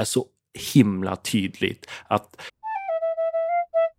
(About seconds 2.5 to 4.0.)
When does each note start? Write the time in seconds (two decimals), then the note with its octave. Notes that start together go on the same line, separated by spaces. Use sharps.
2.64 A5
2.75 G5
2.89 E5
3.01 E5
3.17 E5
3.33 E5
3.49 F5
3.74 E5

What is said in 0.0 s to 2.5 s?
så himla tydligt att